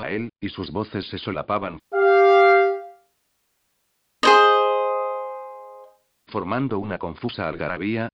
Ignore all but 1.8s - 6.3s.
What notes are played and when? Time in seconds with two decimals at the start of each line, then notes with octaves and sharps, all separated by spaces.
1.95 G4 F5
4.23 G#4 C5 D#5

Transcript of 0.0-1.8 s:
a él, y sus voces se solapaban